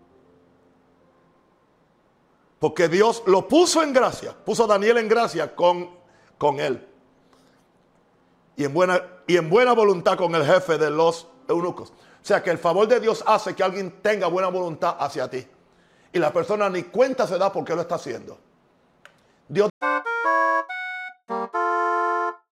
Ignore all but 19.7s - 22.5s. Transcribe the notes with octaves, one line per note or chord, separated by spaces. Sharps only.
D4 C5 F#5
A#4
E4 C#5
F#5
G3 A#3
F4 A4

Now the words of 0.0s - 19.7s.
porque Dios lo puso en gracia, puso a Daniel en gracia con, con él y en buena, y en buena voluntad con el jefe de los eunucos. O sea que el favor de Dios hace que alguien tenga buena voluntad hacia ti. Y la persona ni cuenta se da por qué lo está haciendo. Dios